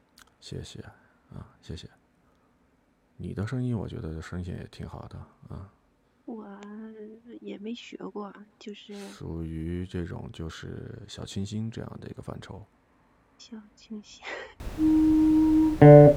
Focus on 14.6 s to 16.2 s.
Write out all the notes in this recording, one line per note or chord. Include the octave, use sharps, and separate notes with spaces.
D#4
D3 D5